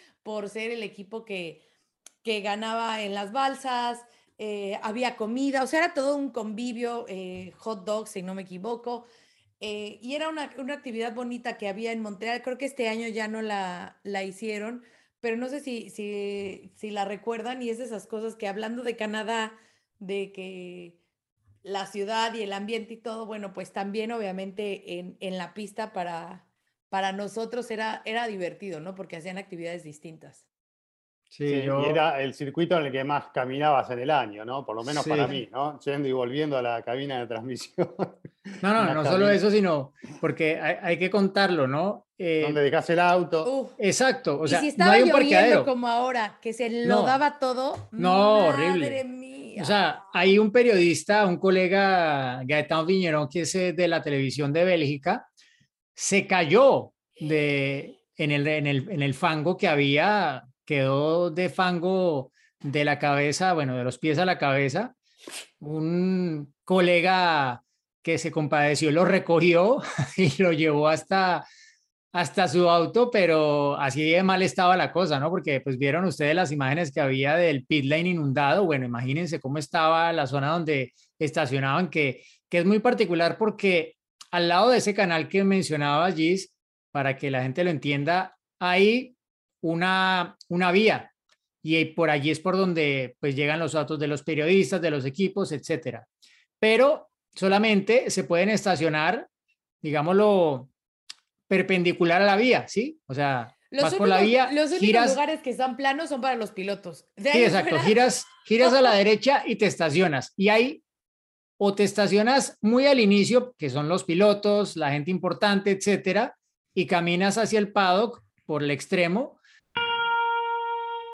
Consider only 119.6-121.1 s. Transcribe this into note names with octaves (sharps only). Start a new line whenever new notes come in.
A#4